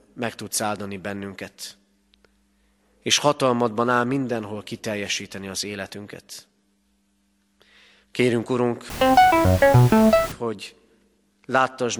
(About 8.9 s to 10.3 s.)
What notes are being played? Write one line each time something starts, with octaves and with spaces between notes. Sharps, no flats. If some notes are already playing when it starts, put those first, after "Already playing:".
C4
F#5
E4
F#2
C#4
B2
A3
E5